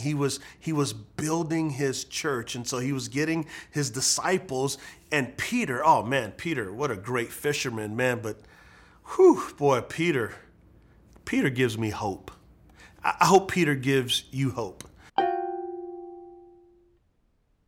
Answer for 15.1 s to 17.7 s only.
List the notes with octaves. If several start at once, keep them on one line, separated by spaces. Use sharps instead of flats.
F4 F#4 G5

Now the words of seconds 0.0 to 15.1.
He was he was building his church and so he was getting his disciples and Peter, oh man, Peter, what a great fisherman, man, but whew, boy, Peter Peter gives me hope. I hope Peter gives you hope.